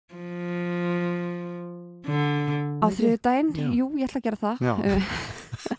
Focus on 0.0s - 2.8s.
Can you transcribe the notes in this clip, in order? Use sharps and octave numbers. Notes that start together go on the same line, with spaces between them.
F3
D3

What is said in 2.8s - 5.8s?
á þriðu daginn, jú, ég ætla að gera það.